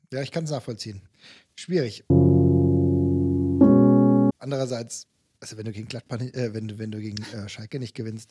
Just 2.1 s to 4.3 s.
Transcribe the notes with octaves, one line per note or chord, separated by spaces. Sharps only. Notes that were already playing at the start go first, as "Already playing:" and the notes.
Already playing: F#2 C#3 F3
B2 G#3 C#4